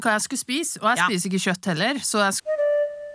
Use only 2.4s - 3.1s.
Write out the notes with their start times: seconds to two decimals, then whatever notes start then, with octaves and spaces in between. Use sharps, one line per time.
2.47 D#5
2.57 D5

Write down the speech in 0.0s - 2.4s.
hva jeg skulle spise, og jeg Ja. spiser ikke kjøtt heller. Så jeg